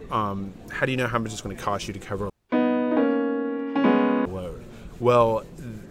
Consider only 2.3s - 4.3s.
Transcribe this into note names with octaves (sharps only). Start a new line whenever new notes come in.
B3 D#4
D#4
A#3 C#4
C#4
G#3 B3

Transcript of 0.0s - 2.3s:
Um, how do you know how much it's going to cost you to cover a